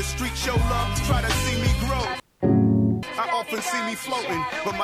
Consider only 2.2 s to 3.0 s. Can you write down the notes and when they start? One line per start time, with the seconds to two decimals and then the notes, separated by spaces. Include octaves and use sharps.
2.43 F2 A2 C#3 F#3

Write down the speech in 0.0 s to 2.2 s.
street show love, try to see me grow.